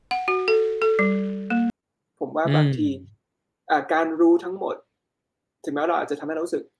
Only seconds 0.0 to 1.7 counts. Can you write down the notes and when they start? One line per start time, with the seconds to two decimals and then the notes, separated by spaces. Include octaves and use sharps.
0.11 F#5
0.28 F#4
0.48 A4
0.82 A4
0.99 G3
1.50 A#3